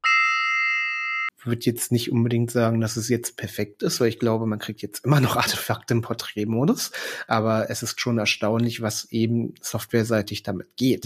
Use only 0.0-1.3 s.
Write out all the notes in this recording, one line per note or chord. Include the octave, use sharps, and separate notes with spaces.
D#6 E6 A#6 C7 E7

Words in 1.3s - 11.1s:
würde jetzt nicht unbedingt sagen, dass es jetzt perfekt ist, weil ich glaube, man kriegt jetzt immer noch Artefakte im Porträtmodus, aber es ist schon erstaunlich, was eben softwareseitig damit geht.